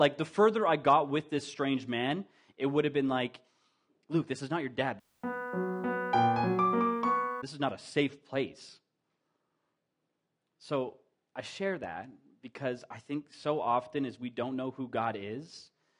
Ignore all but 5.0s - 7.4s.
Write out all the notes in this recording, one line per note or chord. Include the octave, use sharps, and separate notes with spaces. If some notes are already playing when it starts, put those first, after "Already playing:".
B3
F#3
B3
A#2 G5
G#5
F#3
D6
A#3
D6
B3 C#6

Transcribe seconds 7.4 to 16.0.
This is not a safe place. So I share that because I think so often as we don't know who God is,